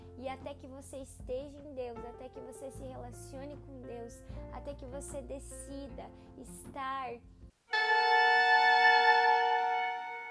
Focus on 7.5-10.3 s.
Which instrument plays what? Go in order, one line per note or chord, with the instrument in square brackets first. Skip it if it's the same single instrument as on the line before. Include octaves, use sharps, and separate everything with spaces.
[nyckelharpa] A#4 F#5 [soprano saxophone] A5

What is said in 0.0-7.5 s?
E até que você esteja em Deus, até que você se relacione com Deus, até que você decida estar